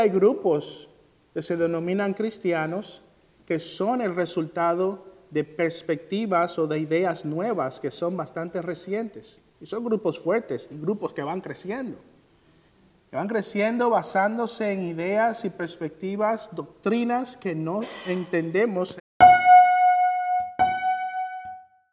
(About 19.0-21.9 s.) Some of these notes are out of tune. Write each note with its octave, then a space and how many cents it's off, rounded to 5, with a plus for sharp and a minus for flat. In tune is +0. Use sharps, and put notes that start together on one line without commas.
F#5 -30
F#5 +15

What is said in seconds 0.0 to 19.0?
hay grupos que se denominan cristianos que son el resultado de perspectivas o de ideas nuevas que son bastante recientes. Y son grupos fuertes, grupos que van creciendo. Que van creciendo basándose en ideas y perspectivas, doctrinas que no entendemos,